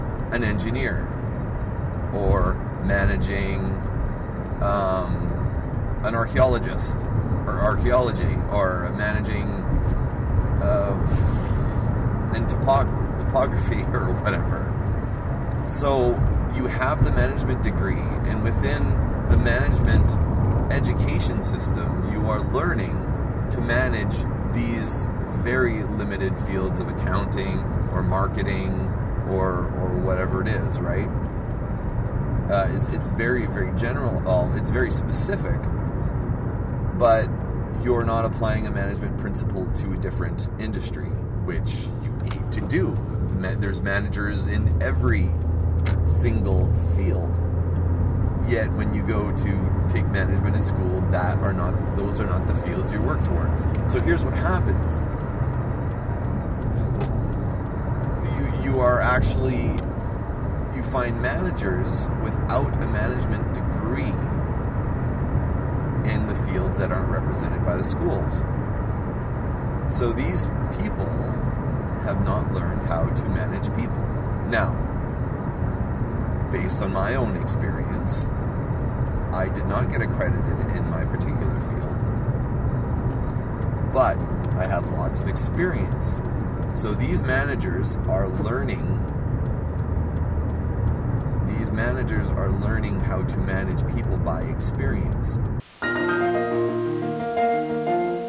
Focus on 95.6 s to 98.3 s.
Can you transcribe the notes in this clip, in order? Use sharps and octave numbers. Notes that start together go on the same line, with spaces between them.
A#2 F6 A#6
F6 A#6
F3
D#6 G6
A#2 F5
A#3 D#5
A#2
A#2
D#3
A#3
A#3
A#3 F5
D#3
A#3
F3 F5
A#3